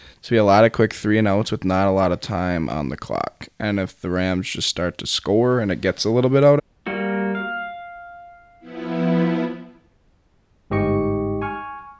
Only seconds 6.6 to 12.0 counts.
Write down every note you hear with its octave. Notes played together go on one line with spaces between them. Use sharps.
G3 A#3 F#4
F5
F3 B3 E4
G1 G#2 G4 D#5 C#6 C#7
G#5 C#6 F6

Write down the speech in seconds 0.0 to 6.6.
it's be a lot of quick three and outs with not a lot of time on the clock. And if the Rams just start to score and it gets a little bit out